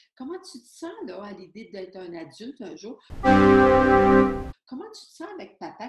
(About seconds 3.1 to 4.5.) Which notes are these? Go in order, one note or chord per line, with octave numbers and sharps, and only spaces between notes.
G2 C4 G4